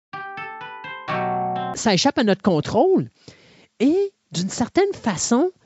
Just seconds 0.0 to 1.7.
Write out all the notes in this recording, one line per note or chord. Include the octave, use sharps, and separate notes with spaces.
G4
A4
B4
C5
B2 F#3 A3 G4
C4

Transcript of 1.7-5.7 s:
ça échappe à notre contrôle. Et d'une certaine façon,